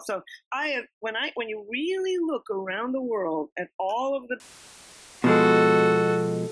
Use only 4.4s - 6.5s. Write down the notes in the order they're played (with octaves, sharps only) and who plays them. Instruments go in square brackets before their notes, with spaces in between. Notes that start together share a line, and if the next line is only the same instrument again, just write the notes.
[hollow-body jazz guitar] B2 F3 G#3 [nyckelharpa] F#4 A4